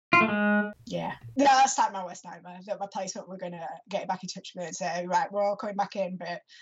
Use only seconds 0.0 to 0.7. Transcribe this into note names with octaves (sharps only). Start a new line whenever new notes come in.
F4
A3
G#3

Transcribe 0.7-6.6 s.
yeah, no, that's like my worst nightmare. That my placement we're gonna get back in touch with and say, right, we're all coming back in, but